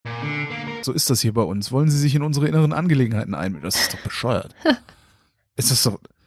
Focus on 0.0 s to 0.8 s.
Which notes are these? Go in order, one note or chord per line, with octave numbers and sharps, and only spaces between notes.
A#2
D3
A#3
A#4